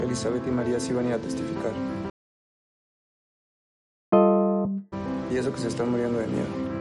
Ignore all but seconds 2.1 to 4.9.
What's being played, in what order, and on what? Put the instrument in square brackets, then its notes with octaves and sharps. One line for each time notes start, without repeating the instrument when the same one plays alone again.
[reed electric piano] G3 [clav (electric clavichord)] F4 A4 D#5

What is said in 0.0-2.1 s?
Elizabeth y María sí van a ir a testificar.